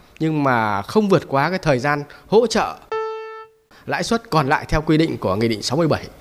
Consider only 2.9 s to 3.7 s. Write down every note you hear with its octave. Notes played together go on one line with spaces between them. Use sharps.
A4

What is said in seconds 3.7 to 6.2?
lãi suất còn lại theo quy định của Nghị định 67